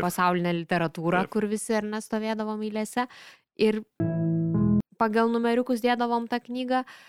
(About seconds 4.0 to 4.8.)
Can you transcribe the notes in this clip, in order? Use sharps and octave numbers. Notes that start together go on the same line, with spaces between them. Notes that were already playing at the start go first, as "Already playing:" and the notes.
Already playing: A2 E3 E4
E2 B2 G#3